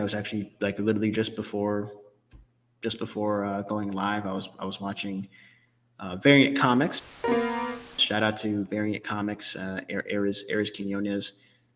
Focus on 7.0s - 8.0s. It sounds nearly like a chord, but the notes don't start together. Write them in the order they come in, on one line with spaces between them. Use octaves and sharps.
A#4 B3 A#3